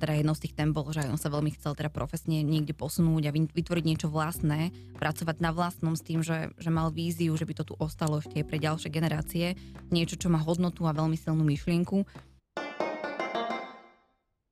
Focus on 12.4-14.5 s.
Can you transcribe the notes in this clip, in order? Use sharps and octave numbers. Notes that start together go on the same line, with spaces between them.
D4
D#4
D4
C4
A#3
C4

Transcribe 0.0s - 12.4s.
teda jednou z tých tém bol, že on sa veľmi chcel teda profesne niekde posunúť a vytvoriť niečo vlastné, pracovať na vlastnom s tým, že, že mal víziu, že by to tu ostalo ešte pre ďalšie generácie, niečo, čo má hodnotu a veľmi silnú myšlienku